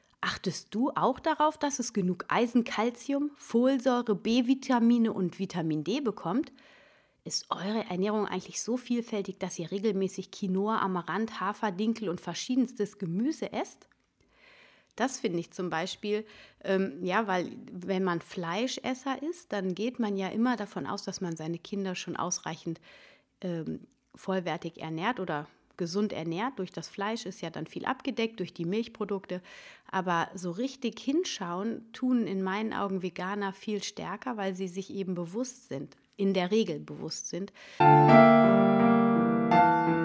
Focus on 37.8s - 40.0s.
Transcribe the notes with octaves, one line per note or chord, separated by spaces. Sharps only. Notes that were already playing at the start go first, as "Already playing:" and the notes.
Already playing: D3 A3 F4 F5 G5 A5
A#3 E5 G5
G3
A#3
E3
E3 F5 A5
E3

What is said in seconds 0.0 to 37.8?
Achtest du auch darauf, dass es genug Eisen, Kalzium, Folsäure, B-Vitamine und Vitamin D bekommt? Ist eure Ernährung eigentlich so vielfältig, dass ihr regelmäßig Quinoa, Amaranth, Hafer, Dinkel und verschiedenstes Gemüse esst? Das finde ich zum Beispiel, ähm, ja, weil wenn man Fleischesser ist, dann geht man ja immer davon aus, dass man seine Kinder schon ausreichend ähm, vollwertig ernährt oder gesund ernährt. Durch das Fleisch ist ja dann viel abgedeckt, durch die Milchprodukte. Aber so richtig hinschauen tun in meinen Augen Veganer viel stärker, weil sie sich eben bewusst sind, in der Regel bewusst sind,